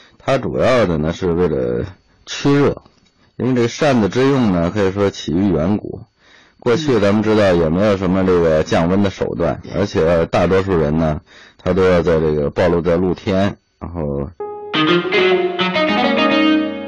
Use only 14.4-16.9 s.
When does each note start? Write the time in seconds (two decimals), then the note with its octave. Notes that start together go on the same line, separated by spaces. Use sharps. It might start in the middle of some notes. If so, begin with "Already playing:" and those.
Already playing: G#4
14.75 D#3
14.89 F3
15.04 F#4
15.14 G#3
15.18 F#3 F#4
15.31 F4
15.60 F#3
15.75 D#4
15.89 G#3 D#4
15.97 B3
16.03 A#3 C#4
16.17 C#4 D#4
16.31 D#4